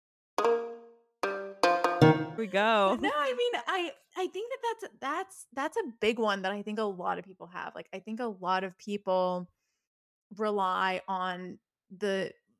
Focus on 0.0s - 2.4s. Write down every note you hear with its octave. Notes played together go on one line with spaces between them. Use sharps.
G#3
A#3
G3
F3
F3
D#3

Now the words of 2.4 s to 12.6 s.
we go. no i mean i i think that that's that's that's a big one that i think a lot of people have. Like i think a lot of people rely on the